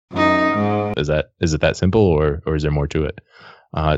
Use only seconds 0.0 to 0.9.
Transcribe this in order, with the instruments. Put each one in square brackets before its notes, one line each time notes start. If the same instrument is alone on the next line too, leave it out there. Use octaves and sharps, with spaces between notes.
[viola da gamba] F#2 D#4
G#2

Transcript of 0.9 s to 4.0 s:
Is that is it that simple or or is there more to it? Uh,